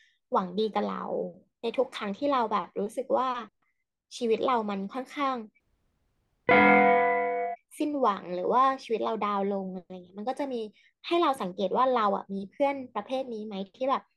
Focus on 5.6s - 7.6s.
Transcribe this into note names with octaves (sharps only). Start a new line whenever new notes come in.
B4 F5 F#5